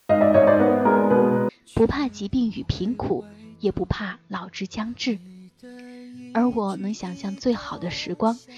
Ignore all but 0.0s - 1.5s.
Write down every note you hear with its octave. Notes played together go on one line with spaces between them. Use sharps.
G#2 D#5 F5
D5 E5
G#2 C#5 D#5
C5 D5
B3
G#3 A#4
B2 B4